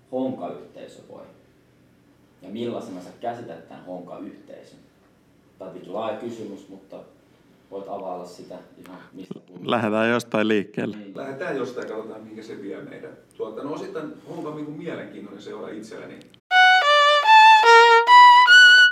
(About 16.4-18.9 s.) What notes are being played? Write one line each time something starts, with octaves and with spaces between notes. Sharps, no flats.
F#5
D5
A5
A#4
B5
F#6